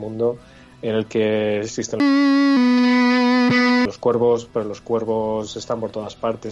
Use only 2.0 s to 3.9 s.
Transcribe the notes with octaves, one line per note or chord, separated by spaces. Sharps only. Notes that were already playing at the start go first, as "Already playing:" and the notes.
Already playing: C#4
B3
B3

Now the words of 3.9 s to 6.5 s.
los cuervos, pero los cuervos están por todas partes,